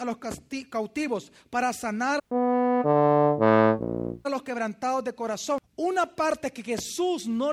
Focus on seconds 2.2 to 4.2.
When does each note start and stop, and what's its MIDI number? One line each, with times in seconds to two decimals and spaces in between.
2.32 2.79 59
2.84 3.33 50
3.39 3.71 45
3.80 4.10 34